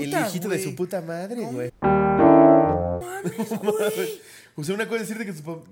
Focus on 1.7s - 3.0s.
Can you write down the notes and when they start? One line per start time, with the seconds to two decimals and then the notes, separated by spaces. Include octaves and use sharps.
1.82 D#2 G3
2.19 D#3 C#4 D4 E4 A4
2.67 F2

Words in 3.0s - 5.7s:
mames, güey. O sea, una cosa es decirte que su papá.